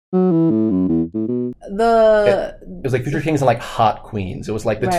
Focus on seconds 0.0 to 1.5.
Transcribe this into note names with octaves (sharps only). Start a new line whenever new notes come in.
F#3
E3
A2
F#2
E2
A2
B2